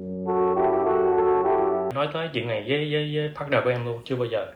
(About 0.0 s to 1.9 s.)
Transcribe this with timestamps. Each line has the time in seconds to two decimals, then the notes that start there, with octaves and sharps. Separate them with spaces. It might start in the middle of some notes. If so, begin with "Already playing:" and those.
Already playing: F#2 F#3
0.26 F#4 A4
0.56 E4 G4
0.85 F#4 A4
1.15 F#4 A4
1.44 E4 G4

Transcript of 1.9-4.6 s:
Nói tới chuyện này với với, với partner của em luôn chưa bao giờ.